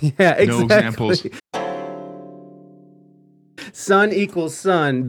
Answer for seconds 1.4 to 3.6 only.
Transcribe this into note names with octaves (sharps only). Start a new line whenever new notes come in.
D3 F#3 G3 C4 E4 F4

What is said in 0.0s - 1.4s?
Yeah, exactly. no examples.